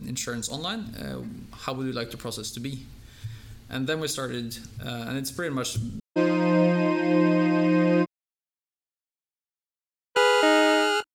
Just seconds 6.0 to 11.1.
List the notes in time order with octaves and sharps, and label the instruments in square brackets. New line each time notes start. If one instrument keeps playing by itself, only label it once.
[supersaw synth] F3 D#4 C5 D#7
[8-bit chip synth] G#4 F6 F#6 [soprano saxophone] B4
[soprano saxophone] D#4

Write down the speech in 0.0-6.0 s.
insurance online, uh, how would you like the process to be? And then we started, uh, and it's pretty much